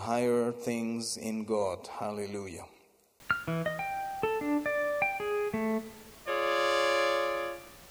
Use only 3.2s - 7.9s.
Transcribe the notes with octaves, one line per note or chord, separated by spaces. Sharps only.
F6
E3
D#5
G5
A4
D4
D5
G5
G#4
A3
F4 G#4 C#5 D5